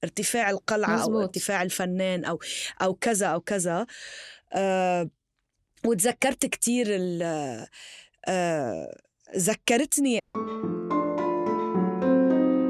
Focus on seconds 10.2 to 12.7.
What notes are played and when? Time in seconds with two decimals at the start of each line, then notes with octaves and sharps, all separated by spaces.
10.35 A3 C#6
10.63 F3
10.90 D4 C6
11.18 F4 B5
11.46 A3 B5
11.74 F#3
12.02 C4
12.30 D#4